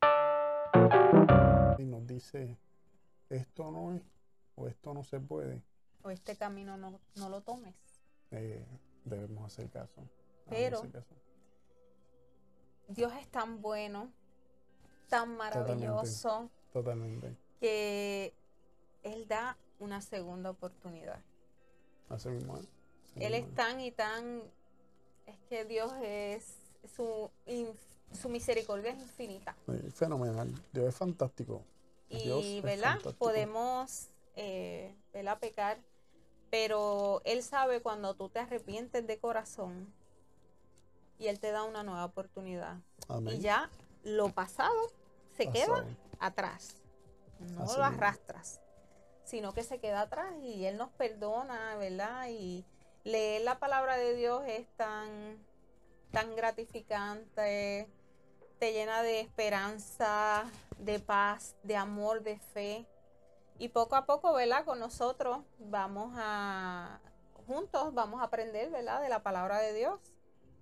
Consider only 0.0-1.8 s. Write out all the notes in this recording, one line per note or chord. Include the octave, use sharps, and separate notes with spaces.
D5 A5 E6
A#2 F3 A4 C#5 F#5
F#4 G4 D5 F5 G#5
E3 G3 D#4
C2 F#2 C#5 D5 F5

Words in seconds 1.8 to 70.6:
Y nos dice, esto no es, o esto no se puede. O este camino no, lo tomes. Eh, debemos hacer caso. Pero Dios es tan bueno, tan maravilloso. Totalmente. Que Él da una segunda oportunidad. Así mismo. Él es tan y tan... Es que Dios es su, su misericordia es infinita. Fenomenal. Dios es fantástico. Y, ¿verdad? Podemos, eh, ¿verdad? Pecar, pero Él sabe cuando tú te arrepientes de corazón y Él te da una nueva oportunidad. Y ya lo pasado se queda atrás. No lo arrastras, sino que se queda atrás y Él nos perdona, ¿verdad? Y leer la palabra de Dios es tan tan gratificante, te llena de esperanza, de paz, de amor, de fe. Y poco a poco, ¿verdad? Con nosotros vamos a, juntos vamos a aprender, ¿verdad? De la palabra de Dios.